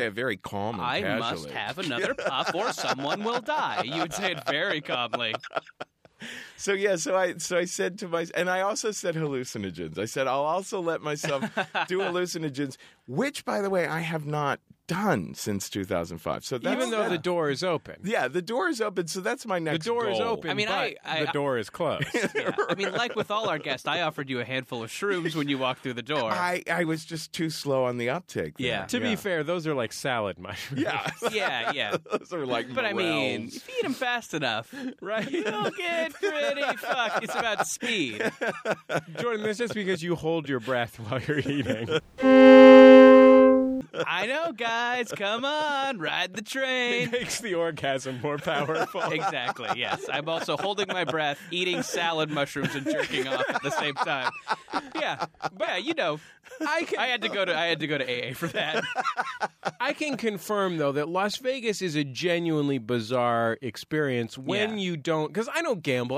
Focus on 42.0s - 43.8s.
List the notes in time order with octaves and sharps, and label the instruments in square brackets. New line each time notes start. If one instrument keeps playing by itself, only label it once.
[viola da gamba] C4 [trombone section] G#4 C5